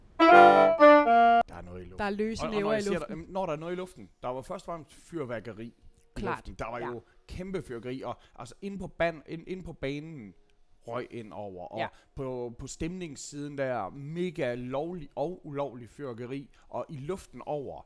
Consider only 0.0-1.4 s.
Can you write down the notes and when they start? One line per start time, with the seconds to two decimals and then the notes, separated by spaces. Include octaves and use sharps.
0.20 E4
0.29 G2 D3 G3 F4
0.54 E4
0.80 D4
1.04 A#3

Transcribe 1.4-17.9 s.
der er noget i luften. Der er løse og, og når, i luften. der, når der er noget i luften, der var først og fremmest fyrværkeri i Klart, luften. Der var ja. jo kæmpe fyrværkeri, og altså inde på, ban, ind, inde på banen røg ind over, og Ja. på, på stemningssiden der mega lovlig og ulovlig fyrværkeri, og i luften over,